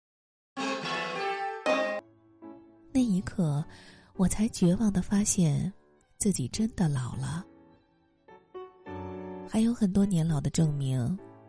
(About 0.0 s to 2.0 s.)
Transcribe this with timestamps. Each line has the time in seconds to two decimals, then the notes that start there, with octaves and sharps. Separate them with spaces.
0.57 G3 A3 C4
0.81 E2 F3 E5
1.15 G4 A4
1.66 G#3 C4 D#5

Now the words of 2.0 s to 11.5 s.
那一刻，我才绝望的发现，自己真的老了。还有很多年老的证明，